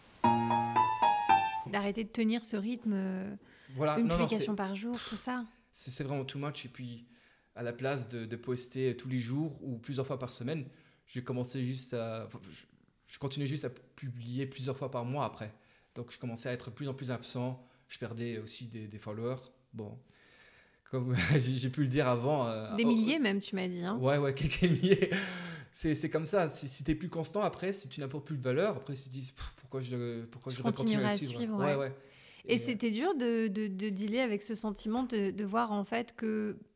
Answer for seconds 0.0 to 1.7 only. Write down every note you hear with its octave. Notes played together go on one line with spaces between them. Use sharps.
A#2 G#5 A#5
G#5 A#5
A5 B5
G#5 A#5
G5 A5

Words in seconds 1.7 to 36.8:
d'arrêter de tenir ce rythme, Voilà, une non, publication par jour, tout ça. C'est vraiment too much. Et puis, à la place de, de poster tous les jours ou plusieurs fois par semaine, j'ai commencé juste à. enfin, Je, je continuais juste à publier plusieurs fois par mois après. Donc, je commençais à être de plus en plus absent. Je perdais aussi des, des followers. Bon, comme j'ai pu le dire avant. euh, Des oh, milliers même, tu m'as dit. Hein. Ouais, ouais, quelques milliers. C'est comme ça. Si, si tu es plus constant après, si tu n'apportes plus de valeur, après, tu te dis pourquoi je, pourquoi Je je continuerai à suivre? suivre, ouais, ouais. ouais. Et, euh, c'était dur de, de, de dealer avec ce sentiment de, de voir en fait que